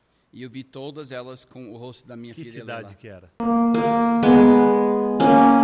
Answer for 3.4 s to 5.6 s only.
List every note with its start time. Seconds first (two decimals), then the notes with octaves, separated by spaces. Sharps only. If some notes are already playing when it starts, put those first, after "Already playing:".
Already playing: A#3
3.74 A#3
4.23 G#3 B3
5.20 A#3 C#4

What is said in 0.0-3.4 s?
E eu vi todas elas com o rosto da minha que filha cidade Leila. que era?